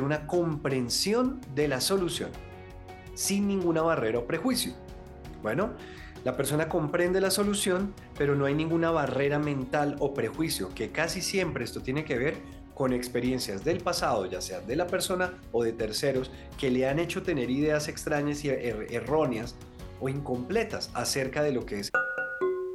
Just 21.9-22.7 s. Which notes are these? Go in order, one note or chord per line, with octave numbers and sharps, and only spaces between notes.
C5 D#6
C5
F#4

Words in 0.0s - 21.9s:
una comprensión de la solución, sin ninguna barrera o prejuicio. Bueno, la persona comprende la solución, pero no hay ninguna barrera mental o prejuicio, que casi siempre esto tiene que ver con experiencias del pasado, ya sea de la persona o de terceros, que le han hecho tener ideas extrañas y er, erróneas o incompletas acerca de lo que es